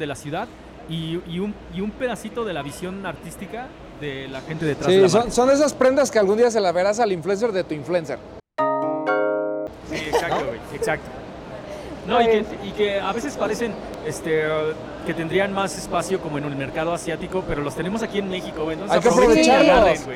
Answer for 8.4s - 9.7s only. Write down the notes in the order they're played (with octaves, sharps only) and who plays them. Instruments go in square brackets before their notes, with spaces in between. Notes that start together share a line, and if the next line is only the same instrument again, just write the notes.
[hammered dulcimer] C#3 [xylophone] D#5 A#5 D#6
[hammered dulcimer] D#3
[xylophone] G#4 C5 F#5 C#6 F6